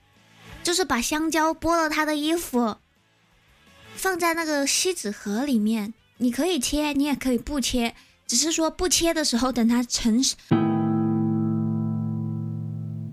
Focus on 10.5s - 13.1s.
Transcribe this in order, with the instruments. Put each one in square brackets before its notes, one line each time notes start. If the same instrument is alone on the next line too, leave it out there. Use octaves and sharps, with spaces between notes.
[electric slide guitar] A2 D#3 B3 E4 G#4 G5